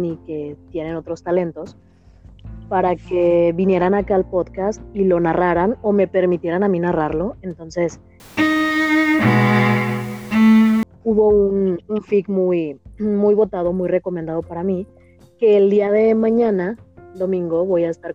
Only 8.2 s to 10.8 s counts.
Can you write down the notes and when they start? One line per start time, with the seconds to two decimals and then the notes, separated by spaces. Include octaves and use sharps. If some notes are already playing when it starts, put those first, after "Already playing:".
8.37 D#4
9.19 B2 G#3
10.30 A3